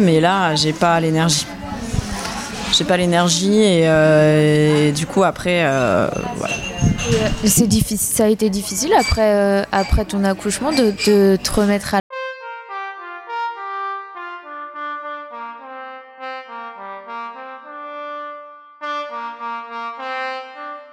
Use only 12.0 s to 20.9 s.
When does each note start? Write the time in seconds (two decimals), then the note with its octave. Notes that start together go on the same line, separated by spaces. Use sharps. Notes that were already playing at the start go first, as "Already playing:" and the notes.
12.11 C5
12.41 A#4
12.69 G4
12.99 F4
13.28 A#4
13.57 G4
14.15 F4
14.44 D4
14.74 D4
15.02 D4
15.32 A#3
15.61 C4
16.19 C4
16.48 A#3
16.77 G3
17.07 A#3
17.35 C4
17.65 D4
18.81 D4
19.11 A#3
19.40 A#3
19.69 A#3
19.98 C4
20.56 D4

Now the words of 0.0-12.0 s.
Mais là, j'ai pas l'énergie. J'ai pas l'énergie. Et, euh, du coup, après, voilà. C'est difficile, ça a été difficile après, après ton accouchement de, de, te remettre à